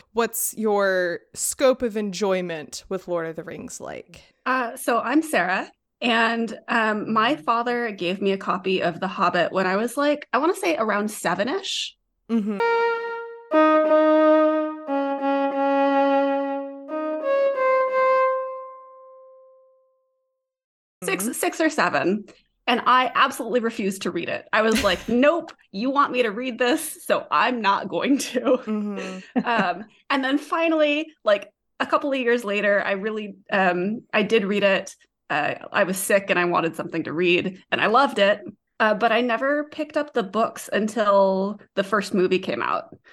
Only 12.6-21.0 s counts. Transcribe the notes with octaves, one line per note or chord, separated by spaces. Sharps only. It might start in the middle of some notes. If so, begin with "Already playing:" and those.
Already playing: A#4
D#4
D#4
C#4
C#4
C#4
D#4
C#5
C5
C5